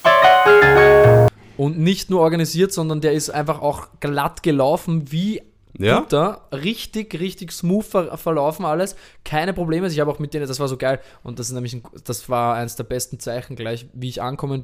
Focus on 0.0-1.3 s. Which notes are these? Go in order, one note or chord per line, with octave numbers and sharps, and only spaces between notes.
C#5 D5 E5 C6 C#6
F#5 C6 D#6 A#6
G#4 F6 C7
C#2 G#4 A6
F#4 D#5 C#6 G#6
A#2